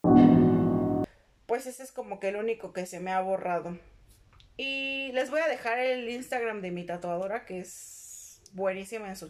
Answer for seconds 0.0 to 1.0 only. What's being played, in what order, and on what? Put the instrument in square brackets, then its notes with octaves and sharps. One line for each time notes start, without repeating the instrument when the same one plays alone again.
[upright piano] A#1 G#2 E3 B3 F#4